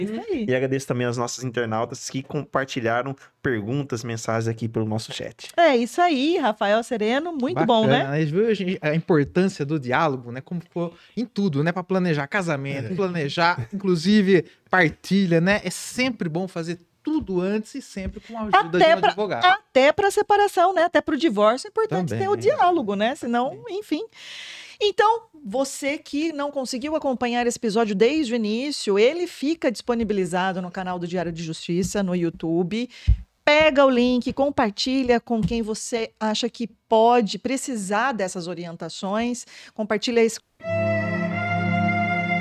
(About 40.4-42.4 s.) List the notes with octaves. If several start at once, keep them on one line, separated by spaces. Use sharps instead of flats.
G#2 F3 E5
F5
F5